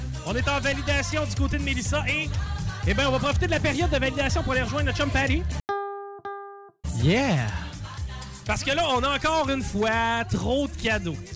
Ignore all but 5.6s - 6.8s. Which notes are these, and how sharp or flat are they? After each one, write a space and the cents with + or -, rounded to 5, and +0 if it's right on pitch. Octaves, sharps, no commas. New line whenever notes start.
G4 +40
G4 +35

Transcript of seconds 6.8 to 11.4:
Yeah! Parce que là, on a encore une fois trop de cadeaux.